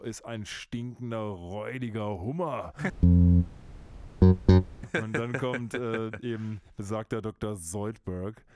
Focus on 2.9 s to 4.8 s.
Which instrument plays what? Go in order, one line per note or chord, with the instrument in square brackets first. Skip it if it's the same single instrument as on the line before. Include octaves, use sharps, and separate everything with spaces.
[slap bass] F2
F#2
F#2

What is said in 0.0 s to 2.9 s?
ist ein stinkender, räudiger Hummer.